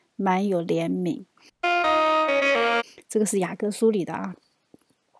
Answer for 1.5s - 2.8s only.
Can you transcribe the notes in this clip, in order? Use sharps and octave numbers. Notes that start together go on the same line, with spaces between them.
F4
D#4
C#4
C#4
A#3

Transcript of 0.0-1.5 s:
满有怜悯”。